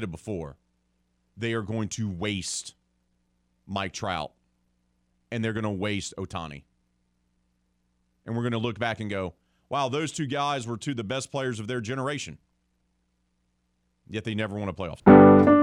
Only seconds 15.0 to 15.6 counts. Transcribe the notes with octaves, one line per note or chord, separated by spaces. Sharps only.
G2 D3 G3 B3 D4
D4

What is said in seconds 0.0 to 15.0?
it before, they are going to waste Mike Trout, and they're going to waste Ohtani. And we're going to look back and go, wow, those two guys were two of the best players of their generation. Yet they never won a playoff